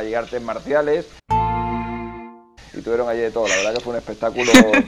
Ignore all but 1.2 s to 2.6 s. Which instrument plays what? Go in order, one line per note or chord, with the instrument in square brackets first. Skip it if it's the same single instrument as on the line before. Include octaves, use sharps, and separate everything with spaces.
[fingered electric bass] A1 [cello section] A#3 F4 [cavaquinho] A4 [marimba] A5